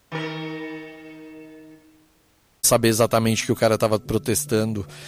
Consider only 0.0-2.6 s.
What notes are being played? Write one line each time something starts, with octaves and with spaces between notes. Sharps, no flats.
D#3 A#4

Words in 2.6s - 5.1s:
saber exatamente o que o cara tava protestando,